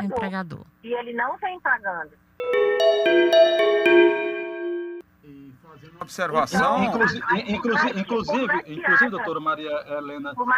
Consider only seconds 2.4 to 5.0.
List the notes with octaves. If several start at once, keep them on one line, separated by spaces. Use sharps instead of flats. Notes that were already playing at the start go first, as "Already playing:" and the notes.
Already playing: B4
G#4
E5
F4
E5
G#4
F4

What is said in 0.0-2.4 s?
empregador. E ele não vem pagando.